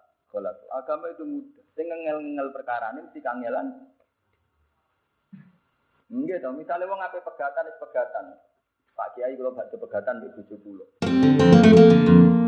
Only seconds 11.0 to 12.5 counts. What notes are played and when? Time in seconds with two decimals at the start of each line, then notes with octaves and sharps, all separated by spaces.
11.02 A#3
11.06 G3 C4
11.23 D3
11.39 F2 C4
11.52 F2 A#3
11.63 A3
11.73 G3
11.77 A#3
11.90 D3
12.06 F2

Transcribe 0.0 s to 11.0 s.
ghalaba. Agama itu mudah. Sing ngengel-ngengel perkara ini mesti kangelan. Enggak dong, misalnya wong ape pegatan pegatan. Pak Kiai kalau baca pegatan di tujuh puluh.